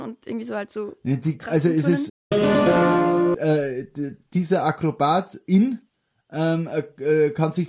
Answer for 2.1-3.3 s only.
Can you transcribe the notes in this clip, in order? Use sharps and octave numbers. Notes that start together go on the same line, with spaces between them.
G#3
D4
D4
F3